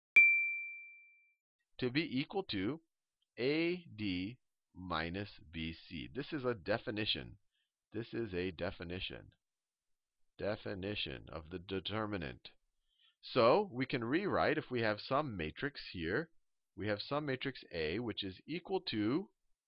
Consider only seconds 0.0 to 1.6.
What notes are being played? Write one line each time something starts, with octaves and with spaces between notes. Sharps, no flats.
D7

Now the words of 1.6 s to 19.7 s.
to be equal to AD minus BC. This is a definition. This is a definition. Definition of the determinant. So we can rewrite if we have some matrix here. We have some matrix A which is equal to